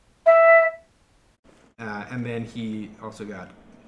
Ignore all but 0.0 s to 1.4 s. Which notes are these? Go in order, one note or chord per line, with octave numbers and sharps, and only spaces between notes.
E5